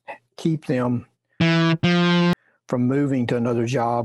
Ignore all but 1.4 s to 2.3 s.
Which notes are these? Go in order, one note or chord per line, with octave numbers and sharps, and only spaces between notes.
E3
F3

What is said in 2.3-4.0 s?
from moving to another job?